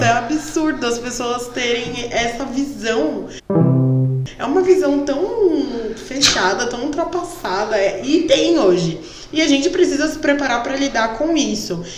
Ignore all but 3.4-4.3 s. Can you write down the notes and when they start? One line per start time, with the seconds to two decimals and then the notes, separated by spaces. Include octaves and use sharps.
3.50 G3
3.55 E3
3.60 C3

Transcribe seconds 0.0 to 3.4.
É absurdo as pessoas terem essa visão.